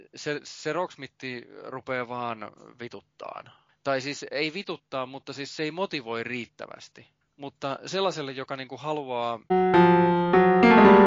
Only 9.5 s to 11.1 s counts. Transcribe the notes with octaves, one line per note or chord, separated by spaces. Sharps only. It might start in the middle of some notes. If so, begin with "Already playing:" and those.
Already playing: F#3
F3
F#3
A#3
A3
G#3
G3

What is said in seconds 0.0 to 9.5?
se, se rocksmitti rupeaa vaan vituttaan. Tai siis ei vituttaa, mutta siis se ei motivoi riittävästi. Mutta sellaiselle, joka niinku haluaa